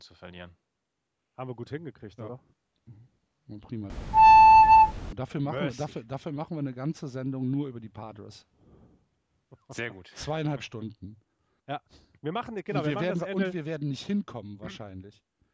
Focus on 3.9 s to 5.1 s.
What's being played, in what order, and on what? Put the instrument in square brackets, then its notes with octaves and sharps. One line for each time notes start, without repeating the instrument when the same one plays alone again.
[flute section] A5